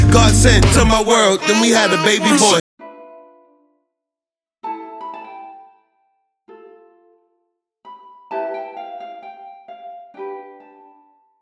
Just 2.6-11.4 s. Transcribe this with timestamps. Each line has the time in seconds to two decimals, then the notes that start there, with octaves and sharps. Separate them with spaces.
2.79 D4 F4 B4 E5
4.63 E4 A4 A5
5.01 B5
5.14 A5
5.24 G5
6.48 F4 A4
7.85 B5
8.31 E4 G4 B4 A5
8.54 G5
8.77 F5
9.00 F5
9.23 G5
9.68 F5
10.14 D4 G4 B4 G5
10.60 A5